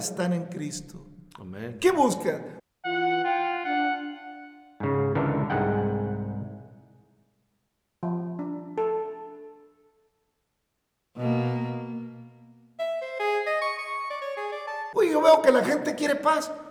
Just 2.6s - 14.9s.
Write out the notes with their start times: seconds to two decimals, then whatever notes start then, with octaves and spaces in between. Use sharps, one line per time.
2.85 E3 F4 F#5
3.24 F4 G5
3.65 D4 F#5
4.80 G#2 C#3
5.15 C#2 D3 E3 A4 A#4
5.50 C2 G#2 G#3 F#5 G5
8.03 F3
8.39 D4
8.78 A4
11.17 B2 A#3
12.79 E5
13.01 C5
13.19 G#4
13.47 D#5
13.62 C#6
13.79 C#6
14.10 D5
14.22 C#5
14.37 G#4
14.52 D5
14.67 A5